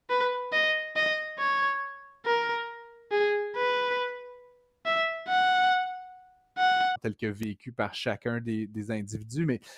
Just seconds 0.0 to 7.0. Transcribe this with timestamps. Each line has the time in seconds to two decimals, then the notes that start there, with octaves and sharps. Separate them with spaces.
0.10 B4
0.53 D#5
0.96 D#5
1.40 C#5
2.26 A#4
3.12 G#4
3.56 B4
4.86 E5
5.29 F#5
6.58 F#5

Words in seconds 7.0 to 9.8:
telle que vécue par chacun des, individus. Mais